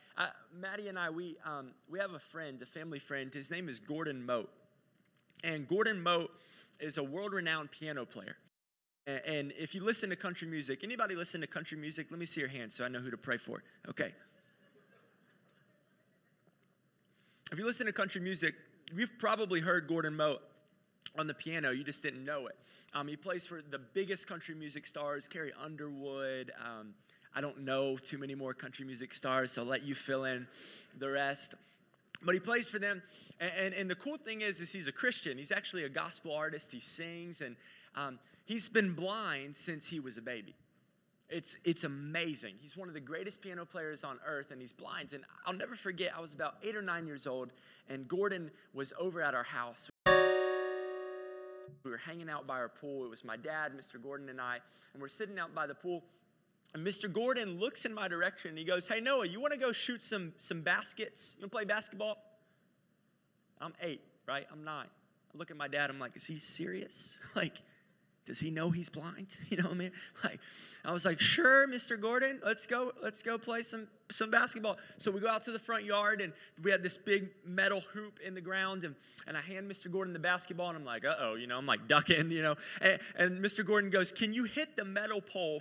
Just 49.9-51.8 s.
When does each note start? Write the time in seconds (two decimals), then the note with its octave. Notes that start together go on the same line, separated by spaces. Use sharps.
50.06 D#4 F#4 C#5 D5